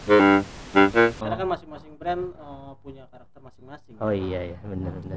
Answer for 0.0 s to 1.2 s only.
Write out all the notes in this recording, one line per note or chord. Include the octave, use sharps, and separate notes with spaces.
G#2
G2
G2
A#2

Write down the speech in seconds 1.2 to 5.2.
karena kan masing-masing brand eh, punya karakter masing-masing Oh iya ya, benar benar.